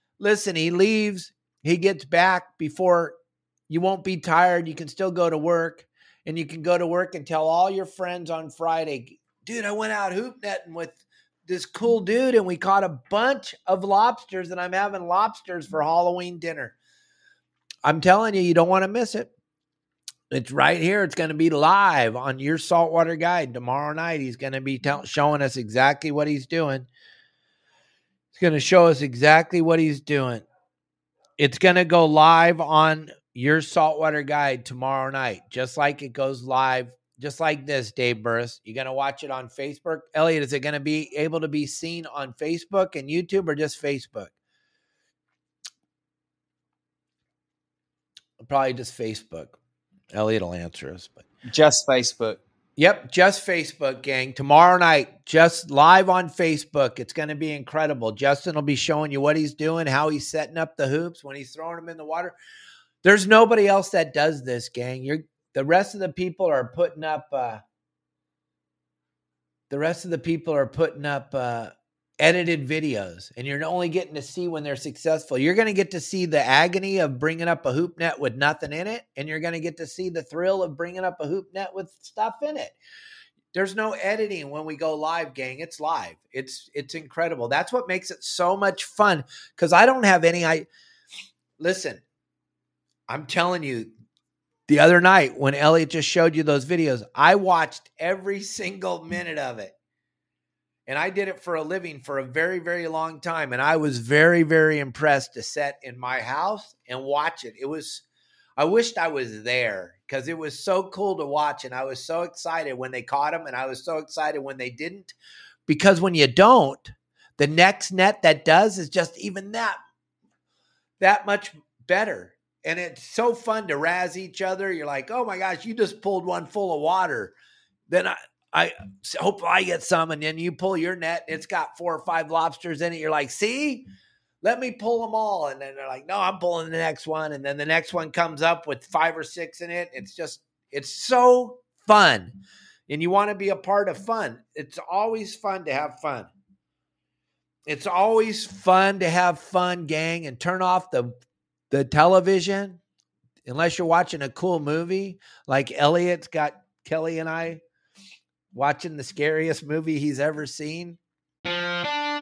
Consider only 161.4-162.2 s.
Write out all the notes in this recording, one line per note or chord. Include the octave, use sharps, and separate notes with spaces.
F3
D4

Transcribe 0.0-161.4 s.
listen, he leaves, he gets back before you won't be tired. You can still go to work and you can go to work and tell all your friends on Friday, dude, I went out hoop netting with this cool dude and we caught a bunch of lobsters and I'm having lobsters for Halloween dinner. I'm telling you, you don't want to miss it. It's right here. It's going to be live on your saltwater guide tomorrow night. He's going to be tell- showing us exactly what he's doing. He's going to show us exactly what he's doing. It's going to go live on your saltwater guide tomorrow night, just like it goes live, just like this, Dave Burris. You're going to watch it on Facebook. Elliot, is it going to be able to be seen on Facebook and YouTube or just Facebook? Probably just Facebook. Elliot will answer us, but just Facebook. Yep, just Facebook, gang. Tomorrow night, just live on Facebook. It's going to be incredible. Justin will be showing you what he's doing, how he's setting up the hoops when he's throwing them in the water. There's nobody else that does this, gang. You're the rest of the people are putting up. uh The rest of the people are putting up uh edited videos, and you're only getting to see when they're successful. You're going to get to see the agony of bringing up a hoop net with nothing in it, and you're going to get to see the thrill of bringing up a hoop net with stuff in it. There's no editing when we go live, gang. It's live. It's it's incredible. That's what makes it so much fun because I don't have any. I listen. I'm telling you, the other night when Elliot just showed you those videos, I watched every single minute of it. And I did it for a living for a very, very long time. And I was very, very impressed to set in my house and watch it. It was, I wished I was there because it was so cool to watch. And I was so excited when they caught him. And I was so excited when they didn't. Because when you don't, the next net that does is just even that, that much better. And it's so fun to razz each other. You're like, oh my gosh, you just pulled one full of water. Then I, I hope I get some. And then you pull your net, it's got four or five lobsters in it. You're like, see, let me pull them all. And then they're like, no, I'm pulling the next one. And then the next one comes up with five or six in it. It's just, it's so fun. And you want to be a part of fun. It's always fun to have fun. It's always fun to have fun, gang, and turn off the the television unless you're watching a cool movie like Elliot's got Kelly and I watching the scariest movie he's ever seen.